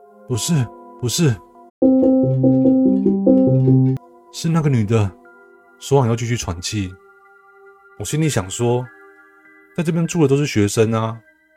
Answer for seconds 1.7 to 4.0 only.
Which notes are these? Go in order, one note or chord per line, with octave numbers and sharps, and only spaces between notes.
C4
C4
C3
C4
C4
G3
G3
C4
C3
C3